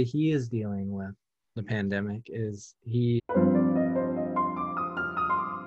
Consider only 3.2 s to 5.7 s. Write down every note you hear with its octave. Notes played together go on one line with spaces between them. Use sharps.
B4
G2 F3 C4 C5
D5
D#5
C5
D#5
C6
D6
D#6
F6
D#6
C6
D6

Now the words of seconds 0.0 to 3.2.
he is dealing with the pandemic is he